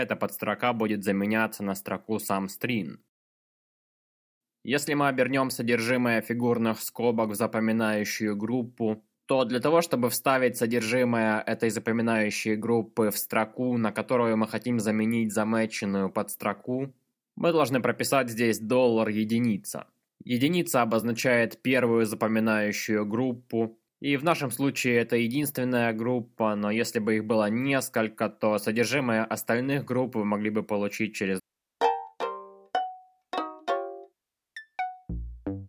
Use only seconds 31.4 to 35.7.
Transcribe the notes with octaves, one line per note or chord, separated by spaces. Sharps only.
A#4 G5 A5
G3 A#4 C5
F#5
D#4 F#4
F4 G4 C#5
A6
F#5
A#1
G2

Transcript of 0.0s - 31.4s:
эта подстрока будет заменяться на строку сам стрин. Если мы обернем содержимое фигурных скобок в запоминающую группу, то для того, чтобы вставить содержимое этой запоминающей группы в строку, на которую мы хотим заменить замеченную подстроку, мы должны прописать здесь доллар единица. Единица обозначает первую запоминающую группу, и в нашем случае это единственная группа, но если бы их было несколько, то содержимое остальных групп вы могли бы получить через